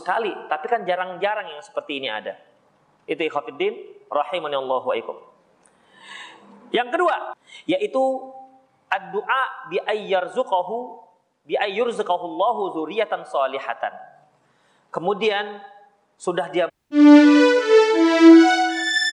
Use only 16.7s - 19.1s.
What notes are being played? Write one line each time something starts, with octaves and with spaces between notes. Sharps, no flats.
D4
B4
A4
E4
F#5
A6